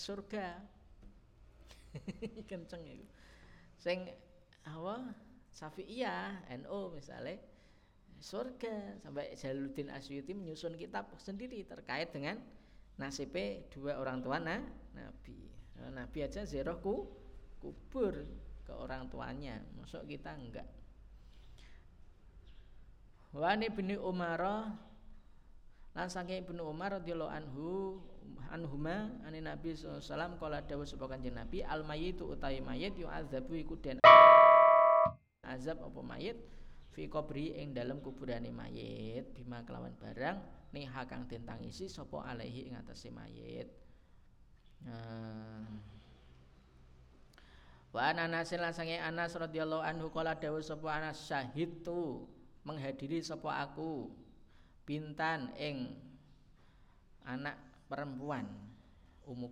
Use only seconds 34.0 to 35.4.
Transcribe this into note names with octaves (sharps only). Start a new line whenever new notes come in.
D#5 E5 B5 C#6 D6